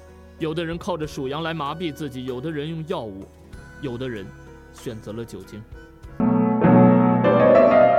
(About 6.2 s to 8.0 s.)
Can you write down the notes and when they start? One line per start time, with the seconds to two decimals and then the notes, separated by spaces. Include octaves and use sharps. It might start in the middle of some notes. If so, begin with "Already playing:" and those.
Already playing: B2 F#3 A3
6.61 B2 F#3 A3
7.23 B2 G3 B3 C5 D5
7.40 C#5 D#5
7.55 D5 E5
7.71 D#5 F5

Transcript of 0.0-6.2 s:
有的人靠着数羊来麻痹自己，有的人用药物，有的人选择了酒精，